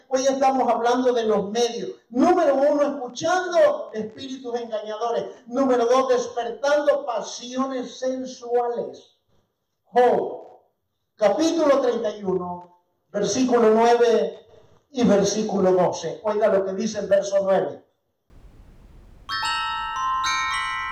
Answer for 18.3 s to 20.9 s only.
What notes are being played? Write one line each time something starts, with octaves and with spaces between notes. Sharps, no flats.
C#6 E6 G6 A6 A#6
A5 A#5 E6 G6 F7 F#7
C6
E6 F6 G6 A#6 C#7 D7
C#6 B6 F#7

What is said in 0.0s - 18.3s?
Hoy estamos hablando de los medios. Número uno, escuchando espíritus engañadores. Número dos, despertando pasiones sensuales. Job capítulo 31, versículo 9 y versículo 12. Oiga lo que dice el verso 9.